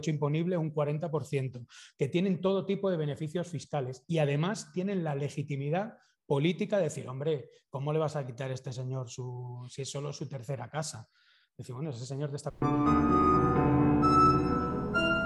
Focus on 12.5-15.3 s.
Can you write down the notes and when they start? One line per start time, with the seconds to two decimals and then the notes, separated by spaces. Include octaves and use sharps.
12.62 D3 D6
12.86 D#2 D#6
13.08 F#3 D#6
13.32 F1
13.56 D3
13.79 D#2
14.02 F#3 E6
14.25 F1
14.48 B3
14.71 G#3
14.94 E4 F6